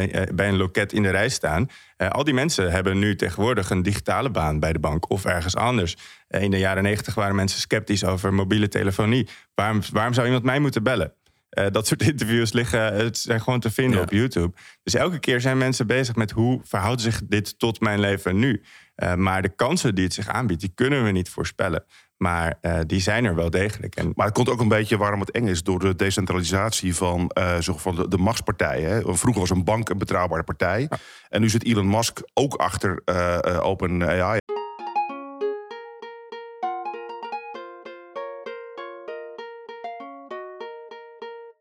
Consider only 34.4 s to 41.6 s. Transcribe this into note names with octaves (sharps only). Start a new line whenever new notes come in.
G#4
A#5
F4 G#5
A#5
G#5
C#4
G#4
A#4
A#4
A#4
F4 F#5
G#5
A#4
A#5
A#4 A#5
G#5
F4 C5
F4 C5
A#4 C#5
A#4 C5
F4 C#5
A#4 D#5
A#4
A#4
F5
C#4
F#4 D#5
A#4
A#4
A#4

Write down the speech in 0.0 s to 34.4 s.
bij een loket in de rij staan. Al die mensen hebben nu tegenwoordig een digitale baan bij de bank of ergens anders. In de jaren negentig waren mensen sceptisch over mobiele telefonie. Waarom, waarom zou iemand mij moeten bellen? Dat soort interviews liggen, het zijn gewoon te vinden op YouTube. Dus elke keer zijn mensen bezig met hoe verhoudt zich dit tot mijn leven nu. Maar de kansen die het zich aanbiedt, die kunnen we niet voorspellen. Maar eh, die zijn er wel degelijk. En Maar het komt ook een beetje waarom het eng is door de decentralisatie van, zo van de, de machtspartijen. Hè. Vroeger was een bank een betrouwbare partij. En nu zit Elon Musk ook achter eh eh, OpenAI.